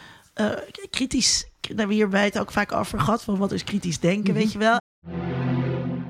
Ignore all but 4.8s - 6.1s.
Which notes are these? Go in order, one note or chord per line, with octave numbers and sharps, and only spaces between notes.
E2 C3 F3 B3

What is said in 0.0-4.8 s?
eh, kritisch. Daar hebben we hierbij het ook vaak over gehad. Van wat is kritisch denken, weet je wel.